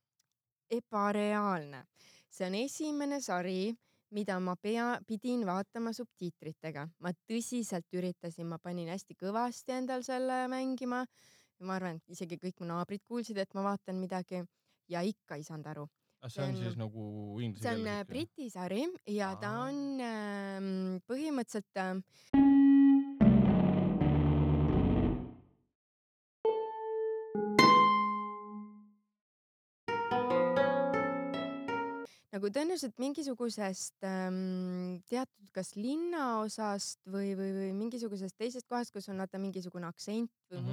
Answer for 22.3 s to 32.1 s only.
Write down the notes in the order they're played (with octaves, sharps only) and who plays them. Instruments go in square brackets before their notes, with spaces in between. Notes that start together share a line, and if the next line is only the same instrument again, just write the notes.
[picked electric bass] C#4
B1 C3 G3 A3
G1 F#3 G#3
D#2 D3
F#1 B1
[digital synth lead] A4
G#3
[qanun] C6
[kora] A#4
B3
F3
C#4
A4
E5
A#4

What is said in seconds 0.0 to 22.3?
ebareaalne. see on esimene sari, mida ma pea, pidin vaatama subtiitritega. ma tõsiselt üritasin, ma panin hästi kõvasti endal selle mängima. ma arvan, et isegi kõik mu naabrid kuulsid, et ma vaatan midagi ja ikka ei saanud aru. See on see on- siis nagu inglise see on äh, keeles? Briti sari ja ta Aa. on ähm, põhimõtteliselt äh,